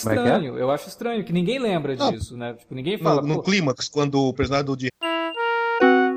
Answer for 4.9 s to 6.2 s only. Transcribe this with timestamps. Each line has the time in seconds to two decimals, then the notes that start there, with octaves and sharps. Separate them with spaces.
5.03 E4 F7
5.36 A#4
5.80 C4 F#4 B4 F#5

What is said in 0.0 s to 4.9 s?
estranho. É é? Eu acho estranho que ninguém lembra não, disso, né? Tipo, ninguém fala. No, no clímax, quando o personagem do D.